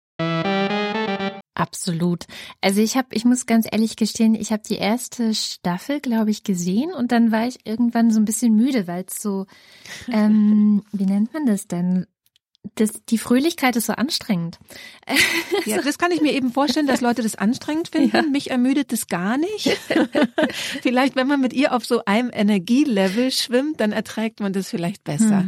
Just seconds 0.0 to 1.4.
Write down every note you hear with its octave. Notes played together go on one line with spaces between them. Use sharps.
E3
G3
G#3
A3
G3
G3